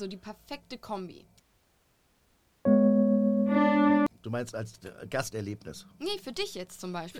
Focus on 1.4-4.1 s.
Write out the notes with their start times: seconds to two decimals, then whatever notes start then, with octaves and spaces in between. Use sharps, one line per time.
2.65 G#3 B3 C#5
3.48 D4